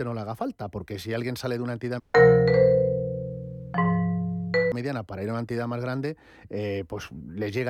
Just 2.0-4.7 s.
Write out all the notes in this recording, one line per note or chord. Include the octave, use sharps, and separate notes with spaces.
D2 C3 F3 A#4
B4
C5
G#2 F3
B4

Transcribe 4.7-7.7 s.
mediana para ir a una entidad más grande, pues le llega